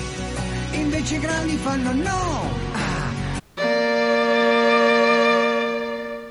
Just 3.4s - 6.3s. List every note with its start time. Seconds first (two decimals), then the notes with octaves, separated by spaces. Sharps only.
3.58 A#3 D5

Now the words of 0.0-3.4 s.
invece i grandi fanno no, ah,